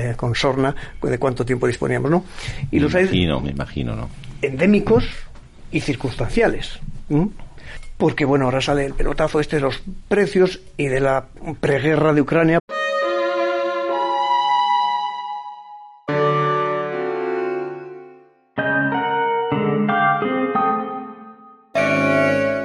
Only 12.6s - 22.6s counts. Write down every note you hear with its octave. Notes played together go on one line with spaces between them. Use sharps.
C#5 D#5
F4
G#5 B5
D3 F#3 D5
C4 F4 F#4
C#3 G#3 D#5 G6
A#4 F#5
D3 G#3
F5 G5 D6
C4 G#4
A3 G5 D#6
G#1 C#4 D5 E5 F#6 D7